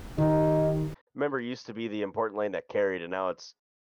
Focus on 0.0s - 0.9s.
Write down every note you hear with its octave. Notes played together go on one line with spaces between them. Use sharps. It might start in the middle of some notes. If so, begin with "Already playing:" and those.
D#3 D#4 G4